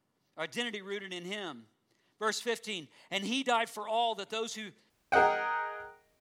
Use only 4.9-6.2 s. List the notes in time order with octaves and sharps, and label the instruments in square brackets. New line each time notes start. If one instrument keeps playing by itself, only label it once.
[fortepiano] G#4 A#4 D#5 F#5 G5